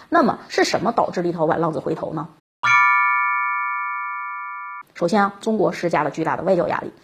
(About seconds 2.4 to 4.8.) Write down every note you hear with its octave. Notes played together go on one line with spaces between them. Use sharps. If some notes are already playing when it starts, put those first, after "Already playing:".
B5 D6 F6 A6 C#7 D7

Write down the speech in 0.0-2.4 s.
那么是什么导致立陶宛浪子回头呢？